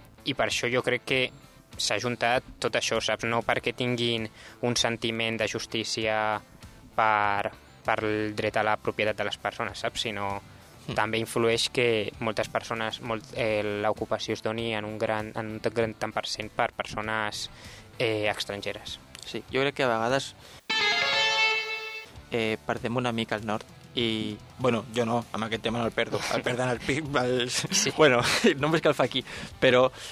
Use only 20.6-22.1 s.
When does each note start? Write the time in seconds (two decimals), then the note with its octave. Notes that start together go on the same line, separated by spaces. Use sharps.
20.71 A4
20.81 G#4
20.92 F5
21.02 C#5
21.13 A4